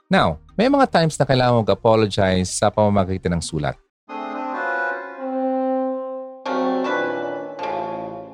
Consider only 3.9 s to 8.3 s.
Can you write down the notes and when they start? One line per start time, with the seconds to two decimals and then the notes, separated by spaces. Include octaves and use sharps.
4.09 A3 C4 D4 G#4 C6 D#6
4.33 C4 D4
4.53 C#4 F4 F#4 B4 C5
5.19 C4
6.46 C#3 F#3 G3 A3 C4 A#4
6.84 A#2 D#3 E3 C#4 D4 B4
7.59 A1 C#3 F3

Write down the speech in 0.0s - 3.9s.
Now, may mga times na kailangan mag-apologize sa pamamagitan ng sulat.